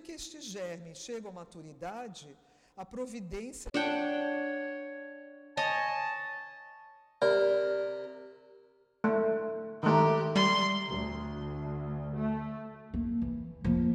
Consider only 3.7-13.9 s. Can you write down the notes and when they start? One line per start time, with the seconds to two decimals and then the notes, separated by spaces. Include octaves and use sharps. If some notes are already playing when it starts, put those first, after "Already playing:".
3.74 D4 C#5 F#5 G5
5.57 C#5 D#5 G#5 A5
7.22 C3 A#4 D5
9.04 A3
9.83 D#3 A3 G4 G5 A#5 D#6
10.36 G3 C6
10.89 D2
12.16 A3
12.94 A#3
13.22 E3
13.64 F3 A#3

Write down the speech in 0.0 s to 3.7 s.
que estes germes chegam à maturidade, a providência